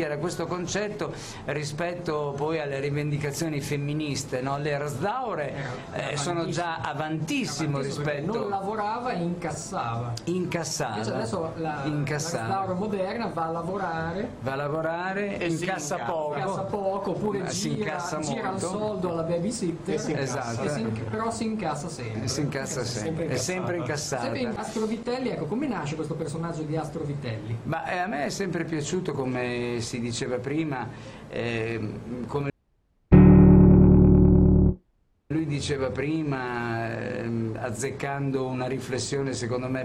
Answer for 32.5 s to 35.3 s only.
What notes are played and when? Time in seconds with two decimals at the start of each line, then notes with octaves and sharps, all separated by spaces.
33.12 D#1 D3 F#3